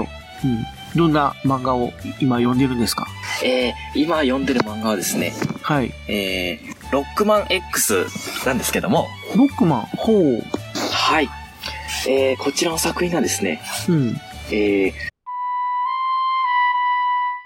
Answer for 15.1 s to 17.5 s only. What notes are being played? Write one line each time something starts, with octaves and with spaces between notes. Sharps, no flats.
B5
C6
B5
B5